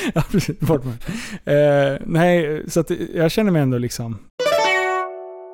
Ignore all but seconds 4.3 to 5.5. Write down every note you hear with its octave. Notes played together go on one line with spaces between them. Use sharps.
B4
D5
E5
A4
F#4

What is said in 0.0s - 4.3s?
Ja, precis. Bort med. Nej, så jag känner mig ändå liksom...